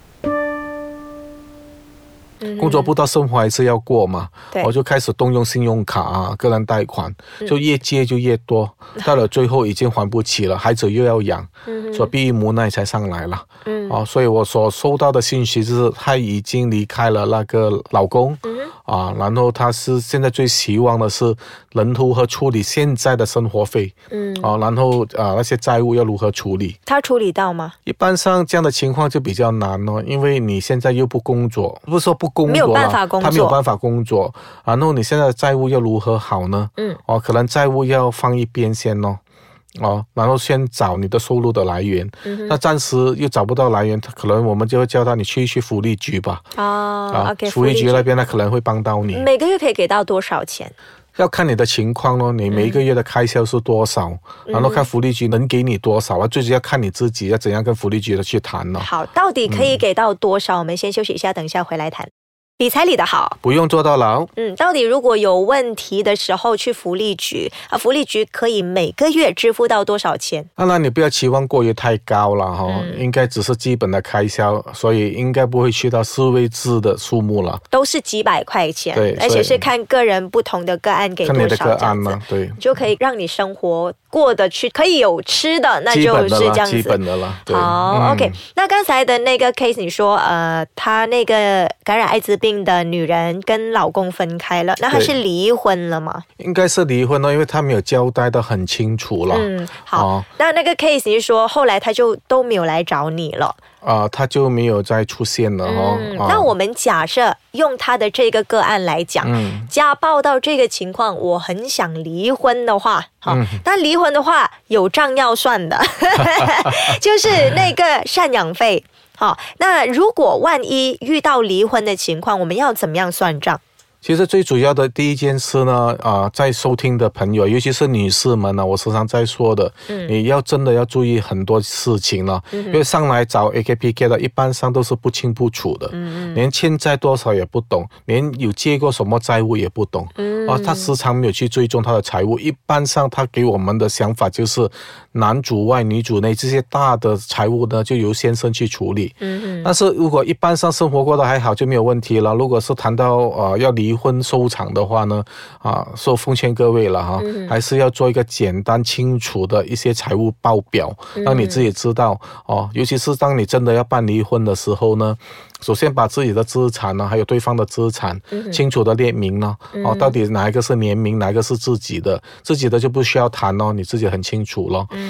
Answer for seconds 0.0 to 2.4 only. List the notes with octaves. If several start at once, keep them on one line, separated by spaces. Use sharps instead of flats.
D4 D5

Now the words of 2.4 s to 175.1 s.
工作不到，生活还是要过嘛。我就开始动用信用卡啊，个人贷款，嗯就越借就越多，到了最后已经还不起了，孩子又要养，所以逼于无奈才上来了。嗯啊，所以我所收到的信息就是她已经离开了那个老公，嗯啊，然后她是现在最希望的是能如何处理现在的生活费，嗯，啊，然后啊那些债务要如何处理。她处理到吗？一般上这样的情况就比较难哦，因为你现在又不工作，不是说不工作没有办法工作他没有办法工作，然后你现在的债务要如何好呢？嗯，哦，可能债务要放一边先哦。哦，然后先找你的收入的来源，嗯那暂时又找不到来源，可能我们就会叫他你去去福利局吧，啊，OK，福利局那边他可能会帮到你。每个月可以给到多少钱？要看你的情况咯，你每一个月的开销是多少，然后看福利局能给你多少啊，最主要看你自己要怎样跟福利局的去谈了。好，到底可以给到多少？我们先休息一下，等一下回来谈。理财理得好，不用坐到牢。嗯，到底如果有问题的时候去福利局啊，福利局可以每个月支付到多少钱？当然，你不要期望过于太高了哈，应该只是基本的开销，所以应该不会去到四位字的数目了。都是几百块钱，对而且是看个人不同的个案给多看你的少这样子个案呢，，对，就可以让你生活过得去，可以有吃的，那就是这样子。基本的了。对好、嗯 o k 那刚才的那个 case，你说，呃，他那个感染艾滋病的女人跟老公分开了，那她是离婚了吗？应该是离婚了，因为她没有交代的很清楚了。嗯，好。哦那那个 case 你是说后来她就都没有来找你了？啊，他就没有再出现了哦。嗯，啊那我们假设用她的这个个案来讲，嗯家暴到这个情况，我很想离婚的话，好、嗯但离婚的话有账要算的，就是那个赡养费。好，那如果万一遇到离婚的情况，我们要怎么样算账？其实最主要的第一件事呢，啊、在收听的朋友，尤其是女士们呢，我时常在说的，嗯。你要真的要注意很多事情了，因为上来找 AKPK 的，一般上都是不清不楚的，嗯。连欠债多少也不懂，连有借过什么债务也不懂，嗯啊，他时常没有去追踪他的财务，一般上他给我们的想法就是男主外女主内，这些大的财务呢就由先生去处理，嗯但是如果一般上生活过得还好就没有问题了。如果是谈到呃要离婚收场的话呢，啊，说奉劝各位了哈，还是要做一个简单清楚的一些财务报表，让你自己知道哦。尤其是当你真的要办离婚的时候呢，首先把自己的资产呢，还有对方的资产清楚的列明呢，哦，到底哪一个是联名，哪一个是自己的，自己的就不需要谈哦，你自己很清楚咯。